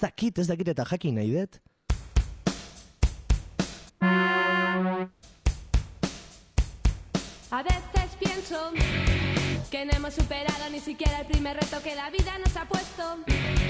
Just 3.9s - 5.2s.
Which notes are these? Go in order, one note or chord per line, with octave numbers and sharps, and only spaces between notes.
F#3 F4